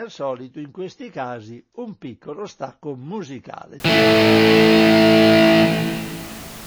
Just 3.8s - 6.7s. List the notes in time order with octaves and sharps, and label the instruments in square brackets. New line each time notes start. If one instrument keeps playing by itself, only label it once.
[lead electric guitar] E3 A3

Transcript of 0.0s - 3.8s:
al solito in questi casi, un piccolo stacco musicale.